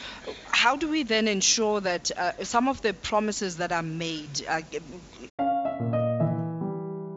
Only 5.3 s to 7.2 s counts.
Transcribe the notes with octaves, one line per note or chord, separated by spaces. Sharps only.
C#4 F5
E5
A#2
D#5
E3 E5
G3